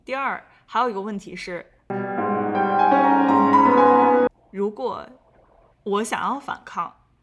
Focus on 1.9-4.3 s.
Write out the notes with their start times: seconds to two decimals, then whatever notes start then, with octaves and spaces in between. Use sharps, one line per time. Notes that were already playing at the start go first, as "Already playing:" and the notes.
Already playing: B2 G3
2.18 G#2
2.54 G3 G5
2.79 G#5
2.91 C#4
3.04 A#5
3.28 G#2 A#5
3.53 B5
3.65 B3
3.77 G#5
4.02 B3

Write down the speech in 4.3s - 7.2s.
如果我想要反抗，